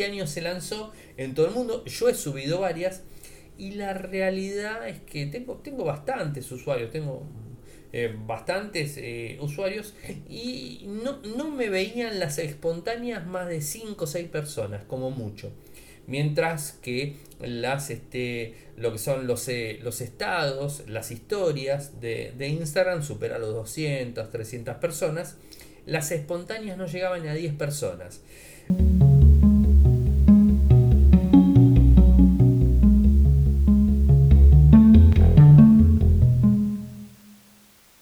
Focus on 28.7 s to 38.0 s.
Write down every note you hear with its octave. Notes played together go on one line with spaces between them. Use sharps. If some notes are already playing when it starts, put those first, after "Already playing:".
Already playing: F#3
D2
C#3
D2
G#3
C#2
B2
C#2
G#3
C#2
B2
C#2
F#3
C#4
B2
B1
F#3
C#4
B2
B1
G#3
C#2
C#3
C#2
G#3
C#2
C#3
C#2
D3
A3
E2
E1
D3
A3
E2
E1
B2
G#3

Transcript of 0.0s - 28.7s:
año se lanzó en todo el mundo. Yo he subido varias. Y la realidad es que tengo, tengo bastantes usuarios. Tengo eh, bastantes eh, usuarios y no, no, me veían las espontáneas más de 5 o 6 personas como mucho. Mientras que las este lo que son los, eh, los estados las historias de, de Instagram supera los 200 300 personas las espontáneas no llegaban a 10 personas.